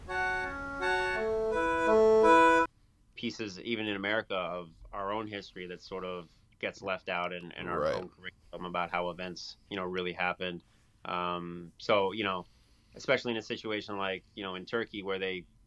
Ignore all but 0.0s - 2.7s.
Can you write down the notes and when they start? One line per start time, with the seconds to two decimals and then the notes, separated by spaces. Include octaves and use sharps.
0.08 F#4 C#5 F#5 A5
0.43 C#4
0.80 F#4 C#5 F#5 A5
1.15 A3
1.51 E4 B4
1.86 A3
2.23 E4 B4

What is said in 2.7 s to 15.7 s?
pieces, even in America, of our own history that sort of gets left out in, in our Right. own curriculum about how events, you know, really happened. Um, so, you know, especially in a situation like, you know, in Turkey where they